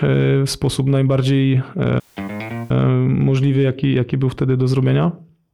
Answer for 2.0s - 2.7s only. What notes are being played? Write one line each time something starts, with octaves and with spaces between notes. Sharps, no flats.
G2
G#2
A2
A#2